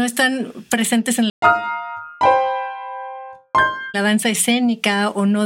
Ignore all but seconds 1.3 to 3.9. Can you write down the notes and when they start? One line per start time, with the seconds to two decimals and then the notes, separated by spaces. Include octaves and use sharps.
1.42 F5 A#5 D#6 F6
2.21 C5 G5 B5
3.55 C6 G6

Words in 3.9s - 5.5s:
la danza escénica o no